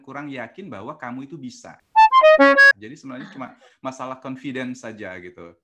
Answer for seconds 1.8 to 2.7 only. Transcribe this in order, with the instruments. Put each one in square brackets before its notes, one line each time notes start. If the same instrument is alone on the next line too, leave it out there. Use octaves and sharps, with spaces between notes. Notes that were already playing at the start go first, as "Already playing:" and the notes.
[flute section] A5
C6
D#5
C#4
C#5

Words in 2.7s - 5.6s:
Jadi sebenarnya cuma masalah confidence saja gitu.